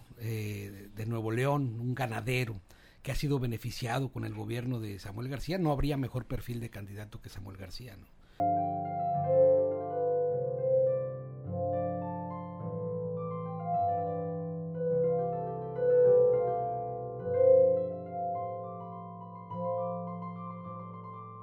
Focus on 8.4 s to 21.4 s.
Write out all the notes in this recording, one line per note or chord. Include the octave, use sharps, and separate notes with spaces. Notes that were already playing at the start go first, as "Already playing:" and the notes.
Already playing: G2 D3 F3 G4 F5
G5
F5
E5
G2 D3 G3 D5
C5
A4
G4
G4
F4
G4
B4
C2 C3 G3
C5
D5
G2 F3
D5
A5
C6
A2 E3 G3
D6
C6
G5
F5
G2 E3 G3 E5
D5
E5
D5
B4
C2 C3 G3
F4
G4
A4
G4
G4
B4
A4
C2 B2 G3 G4
F4
G4
G2 F3 B4
C5
E5
E5
F5
A2 F3 C6
D6
B5
C6
B5
C6
A2 F3 B5
C6
D6
C6
C6
D6
C6
A2 G3 D6
C6
C6
C6
D6
C6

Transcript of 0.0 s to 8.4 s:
eh, de Nuevo León, un ganadero que ha sido beneficiado con el gobierno de Samuel García, no habría mejor perfil de candidato que Samuel García, ¿no?